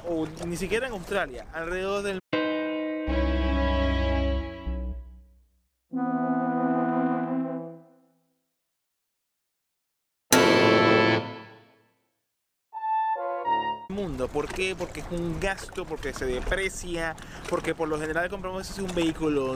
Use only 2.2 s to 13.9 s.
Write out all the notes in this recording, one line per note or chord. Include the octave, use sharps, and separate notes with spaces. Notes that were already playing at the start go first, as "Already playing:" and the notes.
D#4 B4 C5
C2 F#2 C#4 E4
B1
E3 B3 C4
F#1 F2 A2 E4 A4
A5
F4 B4 C#5
D2 A2 A#5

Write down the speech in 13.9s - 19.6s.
mundo. ¿Por qué? Porque es un gasto, porque se deprecia, porque por lo general compramos un vehículo